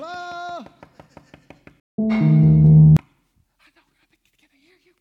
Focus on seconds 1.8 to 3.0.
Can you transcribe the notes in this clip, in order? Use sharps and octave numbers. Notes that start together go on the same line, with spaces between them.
A3
D#3
D#2
D#2